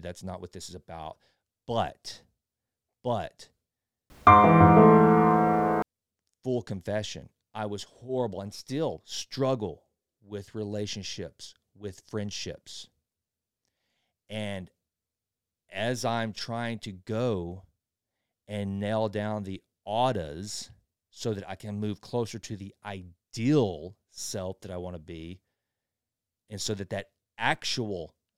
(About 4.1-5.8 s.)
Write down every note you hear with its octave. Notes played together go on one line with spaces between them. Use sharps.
G#2 C6 D6
E3
G#2
A3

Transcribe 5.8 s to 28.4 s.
full confession, I was horrible and still struggle with relationships, with friendships. And as I'm trying to go and nail down the oughtas so that I can move closer to the ideal self that I want to be, and so that that actual